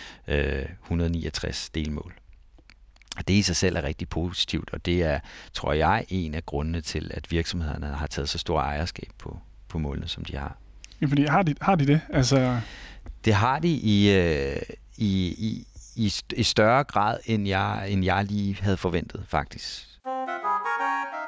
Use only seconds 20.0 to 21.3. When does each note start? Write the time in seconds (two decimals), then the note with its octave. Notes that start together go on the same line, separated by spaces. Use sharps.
20.06 C4
20.27 F4 E5 F#5
20.43 G3 G#4
20.65 A#4 G#5 A#5 C#6
20.79 C#4 C#5 G5 A#5
21.12 D#4 E5 F5